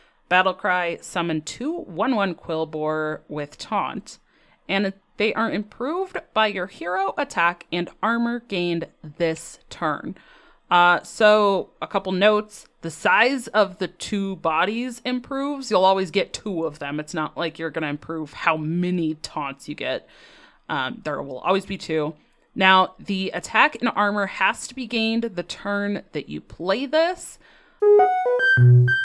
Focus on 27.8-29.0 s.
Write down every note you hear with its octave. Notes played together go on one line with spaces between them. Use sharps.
G#4
F#5
B4
G6
B2
G6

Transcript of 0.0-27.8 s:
Battlecry summon two 1 1 Quilboar with Taunt, and they are improved by your hero attack and armor gained this turn. Uh, so, a couple notes the size of the two bodies improves. You'll always get two of them. It's not like you're going to improve how many taunts you get. Um, there will always be two. Now, the attack and armor has to be gained the turn that you play this,